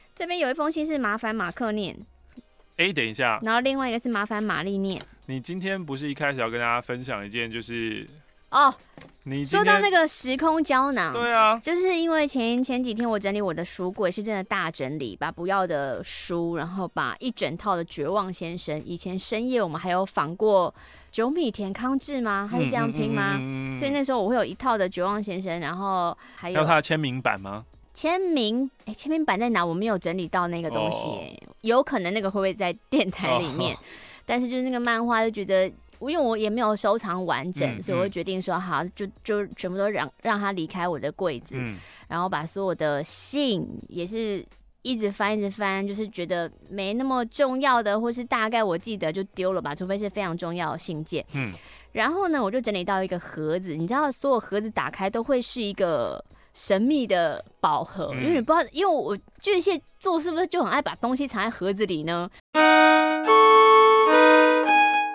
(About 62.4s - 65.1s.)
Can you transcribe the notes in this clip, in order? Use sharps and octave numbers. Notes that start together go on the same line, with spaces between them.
D#4 F#5
A4 C#6
D#4 B4
G#5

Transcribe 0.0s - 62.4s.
这边有一封信是麻烦马克念，哎，等一下，然后另外一个是麻烦玛丽念。你今天不是一开始要跟大家分享一件，就是哦，你说到那个时空胶囊，对啊，就是因为前前几天我整理我的书柜，是真的大整理，把不要的书，然后把一整套的《绝望先生》，以前深夜我们还有访过九米田康治吗？还是这样拼吗？嗯嗯嗯、所以那时候我会有一套的《绝望先生》，然后还有，还有他的签名版吗？签名哎，签名板在哪？我没有整理到那个东西，欸，oh. 有可能那个会不会在电台里面？Oh. 但是就是那个漫画，就觉得因为我也没有收藏完整，嗯、所以我决定说好，就就全部都让让他离开我的柜子，嗯、然后把所有的信也是一直翻一直翻，就是觉得没那么重要的，或是大概我记得就丢了吧，除非是非常重要的信件。嗯，然后呢，我就整理到一个盒子，你知道，所有盒子打开都会是一个。神秘的宝盒，因为你不知道，因为我巨蟹座是不是就很爱把东西藏在盒子里呢？